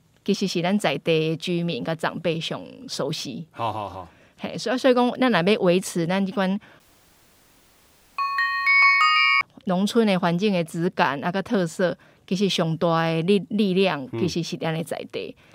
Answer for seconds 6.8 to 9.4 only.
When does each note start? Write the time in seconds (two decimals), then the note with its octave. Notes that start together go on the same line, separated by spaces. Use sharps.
8.18 C#6
8.38 A#6
8.67 C#7
8.82 C#6
9.01 D#6
9.16 D7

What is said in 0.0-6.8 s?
其实是咱在地居民甲长辈上熟悉。好好好，嘿，所以所以讲，咱若要维持咱即款